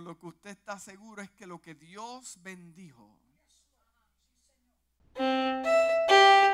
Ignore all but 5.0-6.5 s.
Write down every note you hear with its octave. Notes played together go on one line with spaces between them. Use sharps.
C4
E5
G4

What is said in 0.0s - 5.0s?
lo que usted está seguro es que lo que Dios bendijo,